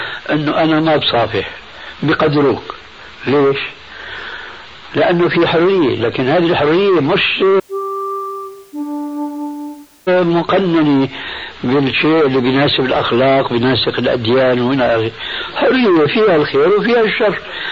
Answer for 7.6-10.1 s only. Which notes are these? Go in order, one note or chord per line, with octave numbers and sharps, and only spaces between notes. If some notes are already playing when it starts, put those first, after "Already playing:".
G4
D4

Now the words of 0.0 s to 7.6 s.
إنه أنا ما بصافح بقدروك. ليش؟ لأنه في حرية لكن هذه الحرية مش